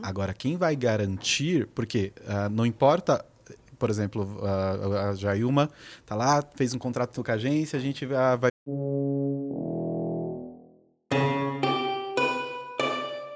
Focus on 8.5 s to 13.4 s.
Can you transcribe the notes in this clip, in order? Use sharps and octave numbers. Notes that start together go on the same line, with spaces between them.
C#3
E1
C#3
G4
B4
D5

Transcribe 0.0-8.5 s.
Agora, quem vai garantir, porque ah, não importa, por exemplo, ah, a Jailma tá lá, fez um contrato com a agência, a gente vai